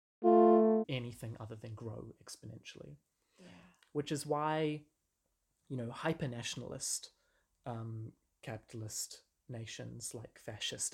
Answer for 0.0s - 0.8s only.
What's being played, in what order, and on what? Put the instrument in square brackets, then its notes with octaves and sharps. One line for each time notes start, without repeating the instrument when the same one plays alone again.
[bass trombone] A3 [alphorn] F4